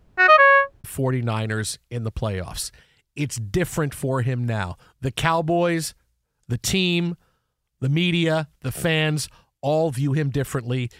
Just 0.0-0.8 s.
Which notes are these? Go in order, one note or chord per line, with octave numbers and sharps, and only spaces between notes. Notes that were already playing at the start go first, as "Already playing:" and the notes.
F#4
D#5
C#5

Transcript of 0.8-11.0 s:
49ers in the playoffs. It's different for him now. The Cowboys, the team, the media, the fans all view him differently